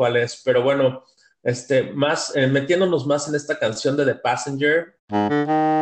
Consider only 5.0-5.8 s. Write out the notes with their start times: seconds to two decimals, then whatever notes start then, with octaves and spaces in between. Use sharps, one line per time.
5.12 G#2
5.29 D3
5.48 D#3